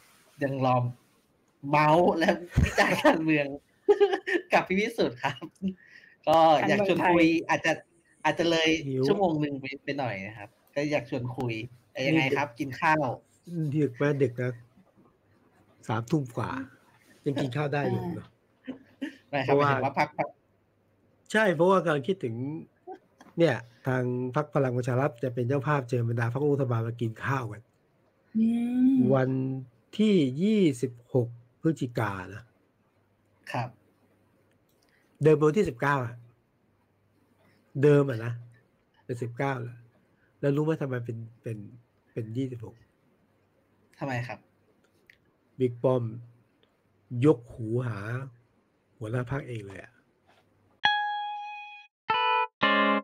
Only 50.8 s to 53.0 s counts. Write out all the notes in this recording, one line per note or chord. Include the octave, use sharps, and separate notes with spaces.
G#5
A4 B4
G#3 C#4 C5 D5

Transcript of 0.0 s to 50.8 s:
ยังรอเมาส์และวิจารณ์การเมืองกับพี่วิสุทธ์ครับก็อยากชวนคุย อาจจะอาจจะเลยหิวชั่วโมงหนึ่งไปไปหน่อยนะครับ ก็อยากชวนคุยแต่ยังไงครับ กินข้าวดึกมาดึกนะสามทุ่มกว่ายังกินข้าวได้อยู่เนอะนะครับเพราะว่าหมายถึงว่าพักพักใช่เพราะว่ากำลังคิดถึงเนี่ย ทางพรรคพลังประชารัฐจะเป็นเจ้าภาพเจอบรรดาพรรครัฐบาลมากินข้าวกันอืมวันที่ยี่สิบหกพฤศจิกานะครับเดิมเป็นวันที่สิบเก้าอะเดิมอะนะเป็นสิบเก้าแล้วแล้วรู้ไหมทำไมเป็นเป็นเป็นยี่สิบหกทำไมครับบิ๊กป้อมยกหูหาหัวหน้าพักเองเลยอะ